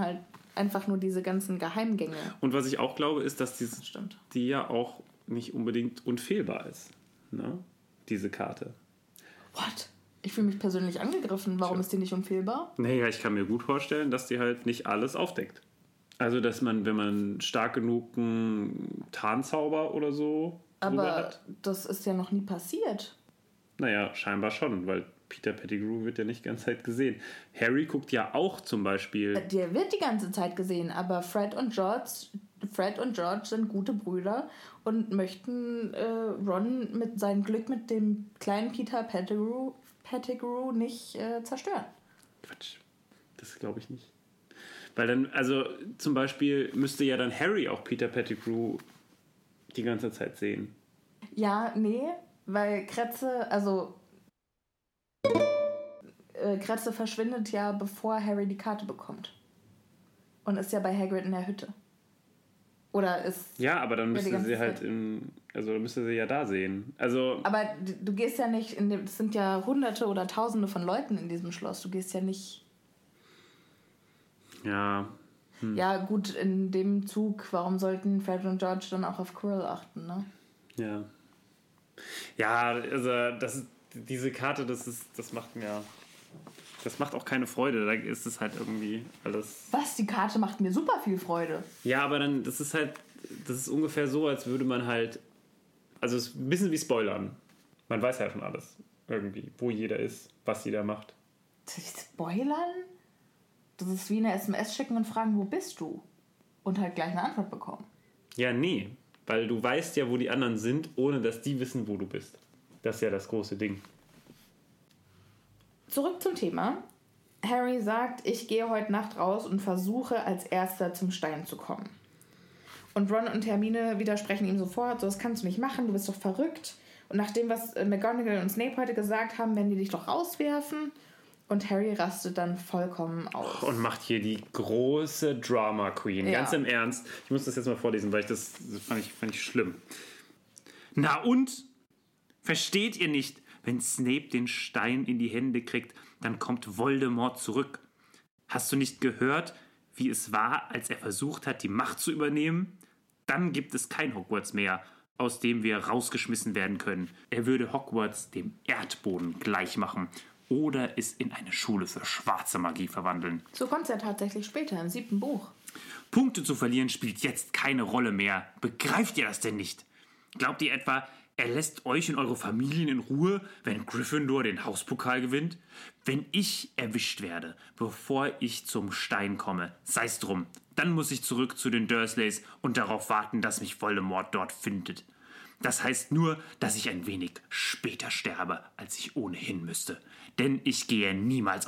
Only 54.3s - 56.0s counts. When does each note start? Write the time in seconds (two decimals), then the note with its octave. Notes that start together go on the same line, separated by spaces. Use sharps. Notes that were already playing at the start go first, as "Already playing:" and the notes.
55.24 C#5
55.30 A#4
55.35 E4
55.40 D5